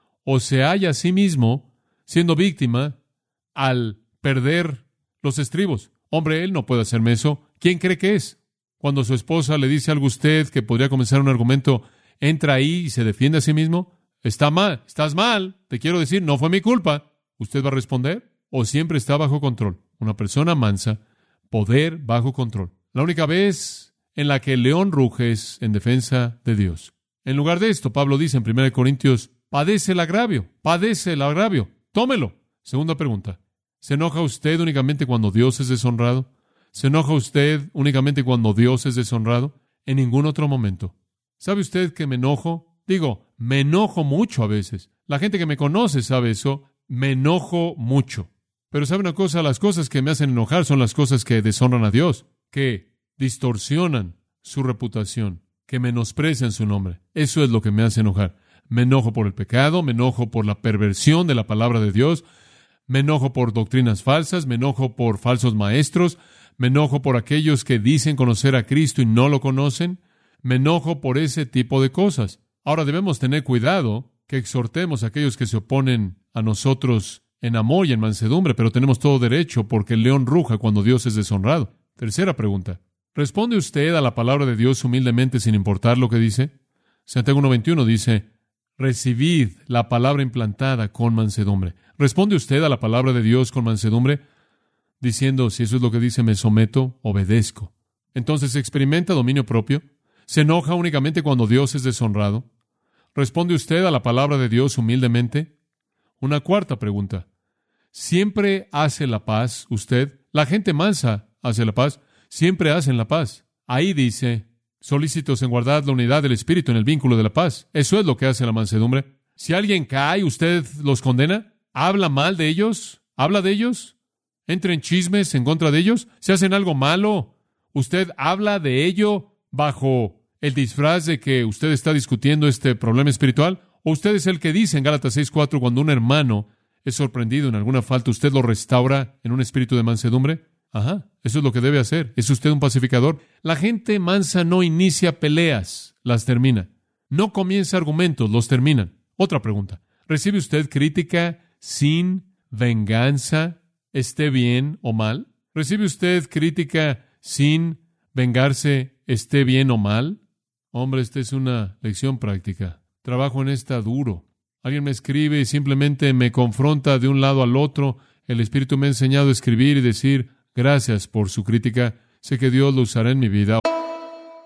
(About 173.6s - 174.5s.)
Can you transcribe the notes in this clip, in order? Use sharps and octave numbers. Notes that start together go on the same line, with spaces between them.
E4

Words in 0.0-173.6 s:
o se halla a sí mismo siendo víctima al perder los estribos? Hombre, él no puede hacerme eso. ¿Quién cree que es? Cuando su esposa le dice algo a usted que podría comenzar un argumento, entra ahí y se defiende a sí mismo. Está mal, estás mal. Te quiero decir, no fue mi culpa. ¿Usted va a responder? ¿O siempre está bajo control? Una persona mansa, poder bajo control. La única vez en la que el león ruge es en defensa de Dios. En lugar de esto, Pablo dice en 1 Corintios, padece el agravio, padece el agravio, tómelo. Segunda pregunta, ¿se enoja usted únicamente cuando Dios es deshonrado? ¿Se enoja usted únicamente cuando Dios es deshonrado? En ningún otro momento. ¿Sabe usted que me enojo? Digo, me enojo mucho a veces. La gente que me conoce sabe eso. Me enojo mucho. Pero sabe una cosa, las cosas que me hacen enojar son las cosas que deshonran a Dios, que distorsionan su reputación, que menosprecian su nombre. Eso es lo que me hace enojar. Me enojo por el pecado, me enojo por la perversión de la palabra de Dios, me enojo por doctrinas falsas, me enojo por falsos maestros, me enojo por aquellos que dicen conocer a Cristo y no lo conocen, me enojo por ese tipo de cosas. Ahora debemos tener cuidado que exhortemos a aquellos que se oponen a nosotros en amor y en mansedumbre, pero tenemos todo derecho porque el león ruja cuando Dios es deshonrado. Tercera pregunta. ¿Responde usted a la palabra de Dios humildemente sin importar lo que dice? Santiago 1.21 dice, recibid la palabra implantada con mansedumbre. ¿Responde usted a la palabra de Dios con mansedumbre? Diciendo, si eso es lo que dice, me someto, obedezco. Entonces, ¿experimenta dominio propio? ¿Se enoja únicamente cuando Dios es deshonrado? ¿Responde usted a la palabra de Dios humildemente? Una cuarta pregunta. ¿Siempre hace la paz usted? La gente mansa hace la paz siempre hacen la paz. Ahí dice, solícitos en guardar la unidad del Espíritu en el vínculo de la paz. Eso es lo que hace la mansedumbre. Si alguien cae, ¿usted los condena? ¿Habla mal de ellos? ¿Habla de ellos? ¿Entra en chismes en contra de ellos? ¿Se hacen algo malo? ¿Usted habla de ello bajo el disfraz de que usted está discutiendo este problema espiritual? ¿O usted es el que dice en Gálatas 6.4 cuando un hermano es sorprendido en alguna falta, usted lo restaura en un espíritu de mansedumbre? Ajá, eso es lo que debe hacer. ¿Es usted un pacificador? La gente mansa no inicia peleas, las termina. No comienza argumentos, los terminan. Otra pregunta. ¿Recibe usted crítica sin venganza, esté bien o mal? ¿Recibe usted crítica sin vengarse, esté bien o mal? Hombre, esta es una lección práctica. Trabajo en esta duro. Alguien me escribe y simplemente me confronta de un lado al otro. El Espíritu me ha enseñado a escribir y decir, Gracias por su crítica. Sé que Dios lo usará en mi vida.